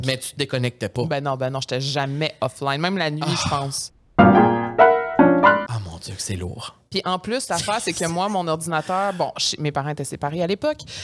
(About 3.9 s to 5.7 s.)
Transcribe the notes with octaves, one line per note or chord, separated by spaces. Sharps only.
G#1 G2 A#2 G3 F5 F6
A#2 F4 G#4 G5
A#4 E5 F#5 B5 F#6
F3 C#4 D4
D5 B5 C6 F6 F#6